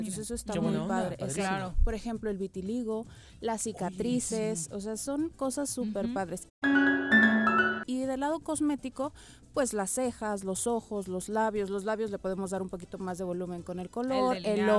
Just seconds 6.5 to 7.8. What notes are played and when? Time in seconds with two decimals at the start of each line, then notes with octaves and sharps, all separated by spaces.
6.63 C#4 G#6
6.75 F#6
6.87 G#6
7.11 A3 A6
7.23 G#6
7.47 E6
7.58 F#6